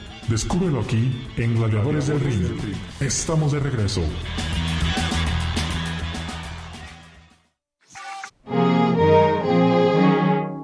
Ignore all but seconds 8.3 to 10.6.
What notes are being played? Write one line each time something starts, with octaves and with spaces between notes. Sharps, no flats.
C3 F3 A#3 G#4
F#2 D#3 G#3 D#4 A#4
A#2 F3 C4 G#4
D#3 F#3 C#4